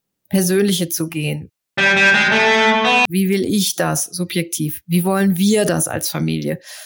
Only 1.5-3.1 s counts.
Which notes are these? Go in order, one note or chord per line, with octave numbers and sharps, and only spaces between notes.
G3
G3
G#3
A3
B3